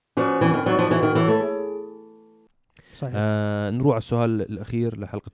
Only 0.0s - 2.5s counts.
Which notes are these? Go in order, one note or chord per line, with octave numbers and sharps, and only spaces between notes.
F3 C#4 F#4 B4 D5
E3 C4
D#3
F#3 D#4 F#4 B4 D5
F3
E3 F#4
D#3
E3 A4 C#5
A3
G#4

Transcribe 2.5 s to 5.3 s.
صحيح. آه نروح على السؤال الأخير لحلقة